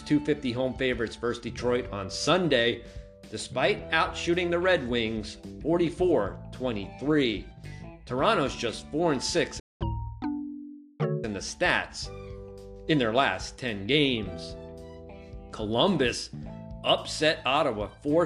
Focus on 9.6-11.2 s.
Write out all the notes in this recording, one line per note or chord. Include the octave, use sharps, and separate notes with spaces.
G1 C#2 A2 A#5
B3 D4
D3 D#3 A3 F#4 A4 C#5